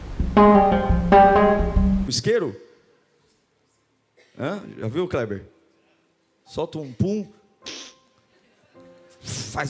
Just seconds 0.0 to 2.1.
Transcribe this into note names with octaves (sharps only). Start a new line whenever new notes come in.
F3
G#3
G3
F3
F3
G3
G#3
F3
G3